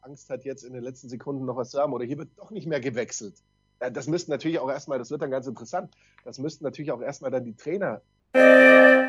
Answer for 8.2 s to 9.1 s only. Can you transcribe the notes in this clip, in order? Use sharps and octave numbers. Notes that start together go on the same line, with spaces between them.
C4 D5 D#5